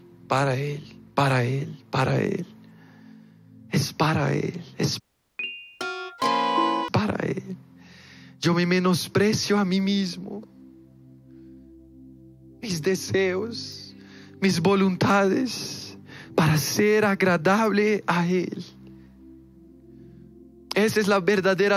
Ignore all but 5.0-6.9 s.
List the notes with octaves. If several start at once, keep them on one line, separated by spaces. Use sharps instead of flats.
D#7 F7
F4 F#4 F6
F3 A#3 C#4 B4 C6
E4 C6